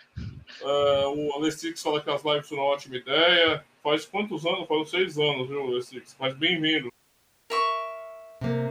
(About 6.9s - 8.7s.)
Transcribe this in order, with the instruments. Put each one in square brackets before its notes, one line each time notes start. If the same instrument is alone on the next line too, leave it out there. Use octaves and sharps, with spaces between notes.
[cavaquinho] A#4 E5 C#6
[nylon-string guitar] C3 A#3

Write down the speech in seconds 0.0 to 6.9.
uh, o Alessix fala que as lives são uma ótima ideia. Faz quantos anos? Faz seis anos, viu, Alessix? Mas bem-vindo.